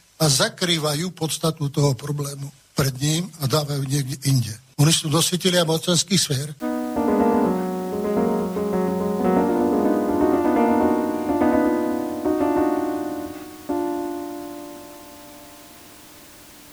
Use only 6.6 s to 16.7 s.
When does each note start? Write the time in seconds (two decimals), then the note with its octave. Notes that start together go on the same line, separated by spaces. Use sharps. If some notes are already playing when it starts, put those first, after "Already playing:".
Already playing: B3 D#4
6.96 A#3 D4
7.08 G#3 B3
7.20 A#3 D4
7.32 G#3 B3
7.45 F#3
7.92 G#3
8.04 G#3
8.17 F#3 A#3
8.28 G#3
8.40 F#3
8.56 G#3
8.73 F#3
8.88 F#3
9.00 G#3
9.19 B3
9.24 F#3 A#3
9.36 A#3 D4
9.49 D4 F4
9.55 B3
9.61 A#3 D4
9.72 G#3 B3
9.85 B3 D#4
10.08 D4 F4
10.21 D#4 F#4
10.32 D4 F4
10.45 B3 D#4
10.56 A#3 D4
10.68 B3 D#4
10.80 D#4 F#4
11.29 D4 F4
11.41 B3 D#4
11.53 B3 D#4
11.64 D4 F4
12.25 D#4 F#4
12.40 D4 F4
12.56 D#4 F#4
13.69 D4 F4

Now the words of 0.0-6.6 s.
a zakrývajú podstatu toho problému pred ním a dávajú niekde inde. Oni sú nositeľia mocenských sfér.